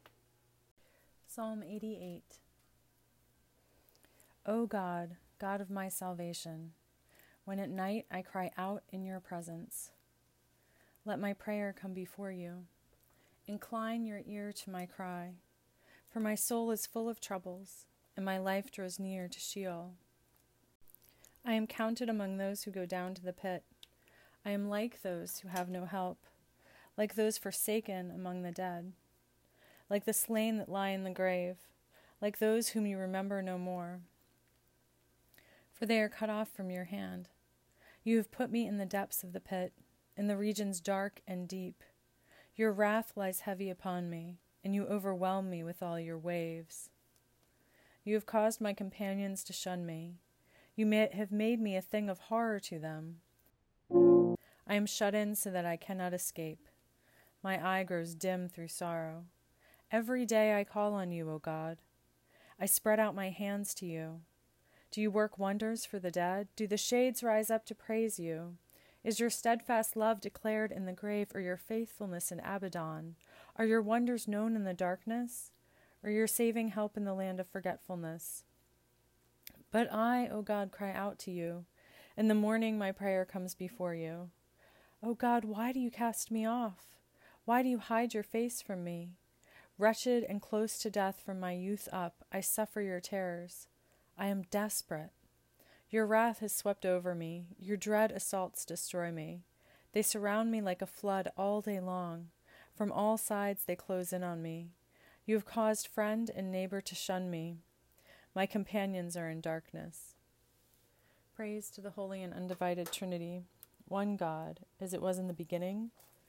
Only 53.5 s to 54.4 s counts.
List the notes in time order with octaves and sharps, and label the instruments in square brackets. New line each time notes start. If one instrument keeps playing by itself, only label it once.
[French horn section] A#2 F3 C#4 F4